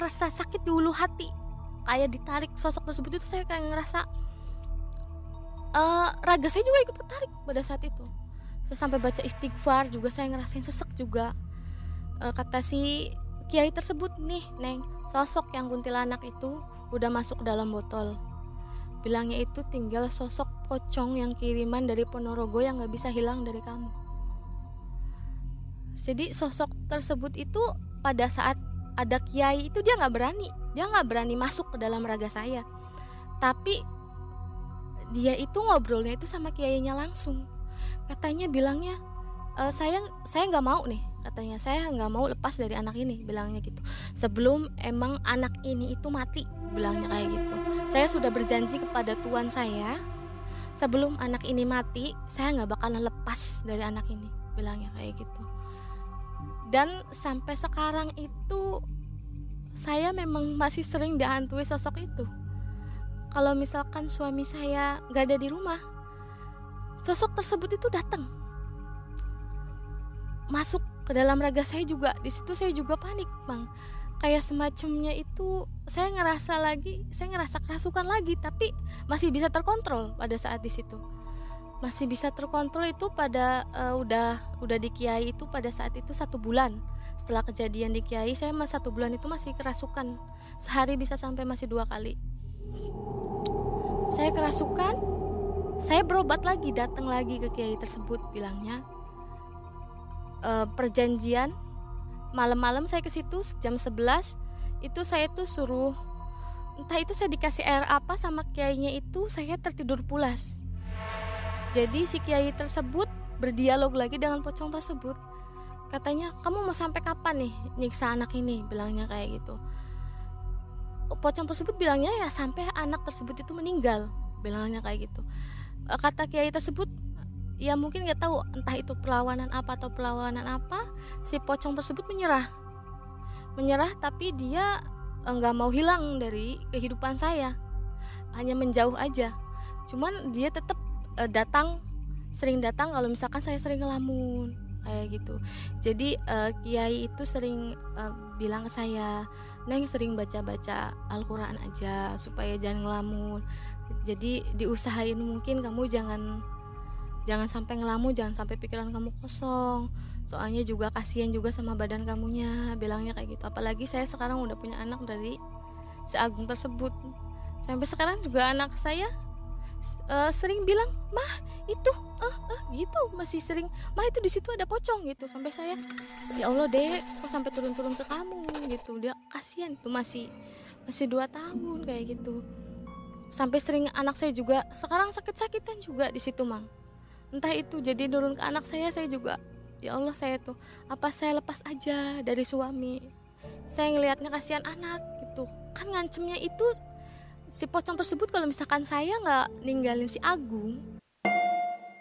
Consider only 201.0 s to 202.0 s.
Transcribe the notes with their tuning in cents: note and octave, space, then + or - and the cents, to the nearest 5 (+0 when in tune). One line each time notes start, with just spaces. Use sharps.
F5 +20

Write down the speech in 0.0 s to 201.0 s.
ngerasa sakit di ulu hati. Kayak ditarik sosok tersebut itu saya kayak ngerasa uh, raga saya juga ikut tertarik pada saat itu. Saya sampai baca istighfar juga saya ngerasain sesek juga. Uh, kata si kiai tersebut nih neng sosok yang kuntilanak itu udah masuk dalam botol. Bilangnya itu tinggal sosok pocong yang kiriman dari Ponorogo yang nggak bisa hilang dari kamu jadi sosok tersebut itu pada saat ada kiai itu dia nggak berani. Dia nggak berani masuk ke dalam raga saya. Tapi dia itu ngobrolnya itu sama kiainya langsung. Katanya bilangnya e, saya saya nggak mau nih katanya. Saya nggak mau lepas dari anak ini bilangnya gitu. Sebelum emang anak ini itu mati bilangnya kayak gitu. Saya sudah berjanji kepada tuan saya sebelum anak ini mati saya nggak bakalan lepas dari anak ini bilangnya kayak gitu dan sampai sekarang itu saya memang masih sering dihantui sosok itu. Kalau misalkan suami saya nggak ada di rumah sosok tersebut itu datang. Masuk ke dalam raga saya juga di situ saya juga panik bang. Kayak semacamnya itu saya ngerasa lagi saya ngerasa kerasukan lagi tapi masih bisa terkontrol pada saat di situ masih bisa terkontrol itu pada uh, udah udah di kiai itu pada saat itu satu bulan. Setelah kejadian di kiai saya masih satu bulan itu masih kerasukan. Sehari bisa sampai masih dua kali. Saya kerasukan saya berobat lagi datang lagi ke kiai tersebut bilangnya e, perjanjian. Malam-malam saya ke situ jam 11 itu saya tuh suruh entah itu saya dikasih air apa sama kiainya itu saya tertidur pulas jadi si kiai tersebut berdialog lagi dengan pocong tersebut. Katanya, "Kamu mau sampai kapan nih nyiksa anak ini?" bilangnya kayak gitu. Pocong tersebut bilangnya ya sampai anak tersebut itu meninggal, bilangnya kayak gitu. E, kata kiai tersebut, ya mungkin nggak tahu entah itu perlawanan apa atau perlawanan apa, si pocong tersebut menyerah. Menyerah tapi dia nggak mau hilang dari kehidupan saya. Hanya menjauh aja. Cuman dia tetap uh, datang sering datang kalau misalkan saya sering ngelamun kayak gitu. Jadi uh, kiai itu sering uh, bilang ke saya neng sering baca-baca Al-Quran aja supaya jangan ngelamun. Jadi diusahain mungkin kamu jangan jangan sampai ngelamun jangan sampai pikiran kamu kosong. Soalnya juga kasihan juga sama badan kamunya bilangnya kayak gitu. Apalagi saya sekarang udah punya anak dari si Agung tersebut. Sampai sekarang juga anak saya uh, sering bilang mah itu ah ah gitu masih sering mah itu di situ ada pocong gitu sampai saya ya Allah deh kok sampai turun-turun ke kamu gitu. Dia kasihan itu masih masih dua tahun kayak gitu. Sampai sering anak saya juga sekarang sakit-sakitan juga di situ mang. Entah itu jadi turun ke anak saya saya juga ya Allah saya tuh apa saya lepas aja dari suami? Saya ngelihatnya kasihan anak gitu. Kan ngancemnya itu si pocong tersebut kalau misalkan saya nggak ninggalin si Agung